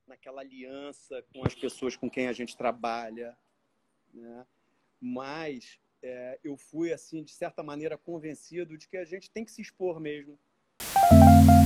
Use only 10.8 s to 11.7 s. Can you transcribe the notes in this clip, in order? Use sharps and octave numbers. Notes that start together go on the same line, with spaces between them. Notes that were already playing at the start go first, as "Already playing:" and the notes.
G5
F5
F2 D3 A3 C4 E5
G5
F5
F5